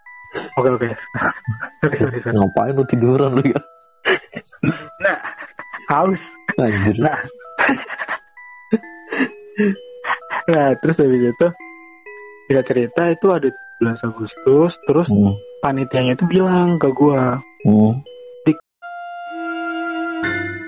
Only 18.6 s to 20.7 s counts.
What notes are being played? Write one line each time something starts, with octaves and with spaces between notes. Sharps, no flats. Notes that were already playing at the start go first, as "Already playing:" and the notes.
F5
E4
G2 F3 F#6 A6 C7